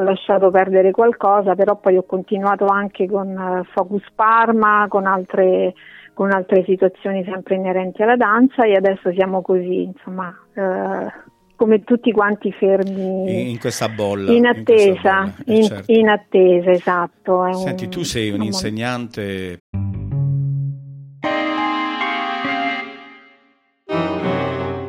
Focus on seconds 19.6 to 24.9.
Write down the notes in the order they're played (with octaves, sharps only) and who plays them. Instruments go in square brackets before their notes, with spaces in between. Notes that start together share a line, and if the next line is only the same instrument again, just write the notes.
[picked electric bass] G2
G1
C#3
[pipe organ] A#3 C4 G#4 [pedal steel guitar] D#4 [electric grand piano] D5 D#5 G5 [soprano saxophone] C6
[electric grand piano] G#5
[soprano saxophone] G4 [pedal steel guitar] F5 C6 C#6
[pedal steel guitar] C#4 F5
[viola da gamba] F#2 E3 D#4 [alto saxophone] G4
[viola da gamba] F#2 C3 F#3